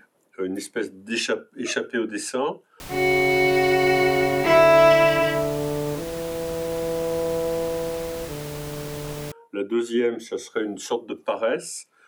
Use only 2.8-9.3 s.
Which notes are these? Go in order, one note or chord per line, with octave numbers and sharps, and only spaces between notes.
C#3 F#4
D3 E4
D3
E3
D3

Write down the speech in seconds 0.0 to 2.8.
une espèce d'échapper au dessin.